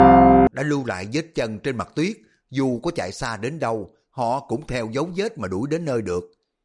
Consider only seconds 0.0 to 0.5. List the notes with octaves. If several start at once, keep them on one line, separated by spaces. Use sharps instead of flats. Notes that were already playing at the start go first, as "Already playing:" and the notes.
Already playing: C2 C3 F3 F5